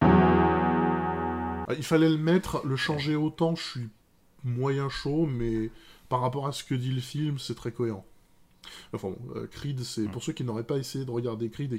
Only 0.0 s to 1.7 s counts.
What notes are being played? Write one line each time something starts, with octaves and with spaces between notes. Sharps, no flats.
E2 F#3